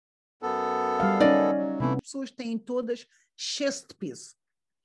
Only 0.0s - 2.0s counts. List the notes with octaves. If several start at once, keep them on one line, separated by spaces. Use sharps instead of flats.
F#2 B3 A4
G3 F5
C#4 D#4 D5 D#5
F#3
C3 E3 A3 B3 E4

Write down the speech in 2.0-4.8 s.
pessoas têm todas excesso de peso.